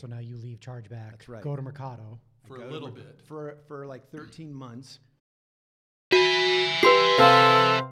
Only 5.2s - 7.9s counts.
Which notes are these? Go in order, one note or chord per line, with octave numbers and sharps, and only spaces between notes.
F#4 E5 G#5
G4 B4 C6 C7
C3 C4 A4 F5